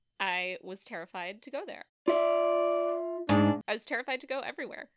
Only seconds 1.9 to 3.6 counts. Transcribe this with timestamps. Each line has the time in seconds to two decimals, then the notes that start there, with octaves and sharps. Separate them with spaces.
2.08 F4 D5 E5
3.29 G#2 D4